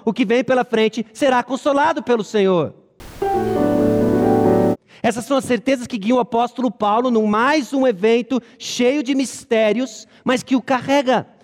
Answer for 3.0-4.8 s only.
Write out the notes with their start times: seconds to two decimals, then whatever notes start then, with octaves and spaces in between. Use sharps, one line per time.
3.22 G4
3.34 A2 F#4
3.55 F#3 B3 D4
3.78 A2
4.00 F#3 B3 D4
4.13 F#4
4.22 A2 G4
4.44 F#3 B3 D4